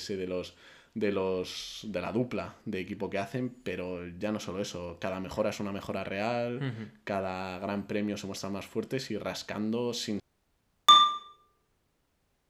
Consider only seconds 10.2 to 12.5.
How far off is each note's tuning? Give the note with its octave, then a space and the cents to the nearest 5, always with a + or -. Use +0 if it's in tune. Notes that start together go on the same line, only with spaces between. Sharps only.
D6 +20